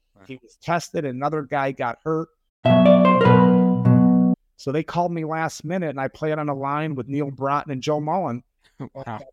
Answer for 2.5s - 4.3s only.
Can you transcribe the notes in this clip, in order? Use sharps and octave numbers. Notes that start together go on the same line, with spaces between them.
B2 F#3 E5
D5
C5
A#4
B2 F#3 B4
B2 F#3